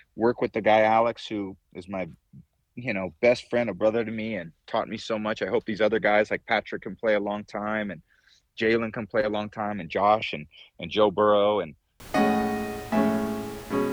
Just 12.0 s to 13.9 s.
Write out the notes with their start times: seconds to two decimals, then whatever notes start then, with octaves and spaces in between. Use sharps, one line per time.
12.14 A2 G#3 C#4 D#5 F#5
12.92 A2 G#3 C#4 E5 G#5
13.70 B2 G#3 C#4